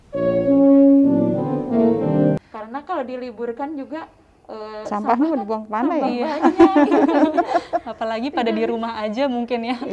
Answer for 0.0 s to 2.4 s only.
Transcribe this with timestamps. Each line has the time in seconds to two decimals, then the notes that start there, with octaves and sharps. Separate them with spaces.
0.13 A#1 C#5
0.46 C#4
1.03 A#2 E3 F#3 B3 D4
1.34 D3 B3 C4
1.68 E2 A2 A3 A#3
1.99 D#2 C3 D#3 G3 C4 D4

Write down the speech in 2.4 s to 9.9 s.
Karena kalau diliburkan juga eh, Sampahnya mau sampah dibuang ke mana ya? Iya. Apalagi pada di rumah aja mungkin ya Iya.